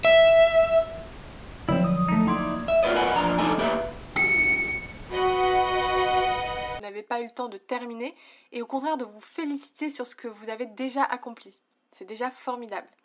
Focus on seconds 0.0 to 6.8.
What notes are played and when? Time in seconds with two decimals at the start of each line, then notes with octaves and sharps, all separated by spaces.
0.05 E5
1.69 D3 F3 F#3 C4 E4
1.84 D#6
2.08 A3 D#4
2.27 A#3 D#4 E4 D5 C6 G#6
2.68 E5
2.83 F4 F#4 A#4 B4 D5 D#5
2.95 A#4 B4 D#5 F#5 G#5
3.15 A#2 F3 D4 A#5
3.38 F2 D4 D#4 A4 D#5 G#5
3.58 A#3 G4 B4 E5
4.16 C#7
5.10 F#4 B4 D#5 F#5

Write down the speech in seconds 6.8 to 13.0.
n'avez pas eu le temps de terminer, et au contraire de vous féliciter sur ce que vous avez déjà accompli. C'est déjà formidable